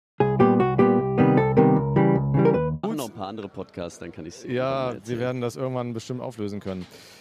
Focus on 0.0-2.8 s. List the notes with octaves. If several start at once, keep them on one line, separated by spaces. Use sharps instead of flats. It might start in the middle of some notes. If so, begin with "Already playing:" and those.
C2 G#4
A#2 G3 B3 G4
C2 F#4
A#2 G3 B3 G4
C2
C3 D#3 G3 B3
C2 A4
C3 D#3 G3 B3 A#4
C#2
C#3 E3 G3
C#2
C#3 E3 G3
A#4
D#2 B4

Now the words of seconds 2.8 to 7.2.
Wir machen noch ein paar andere Podcasts, dann kann ich es Ja, wir werden das irgendwann bestimmt auflösen können.